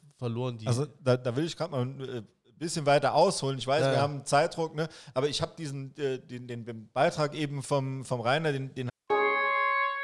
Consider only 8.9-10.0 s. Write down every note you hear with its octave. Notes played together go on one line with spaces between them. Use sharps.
G#4 C#5 C6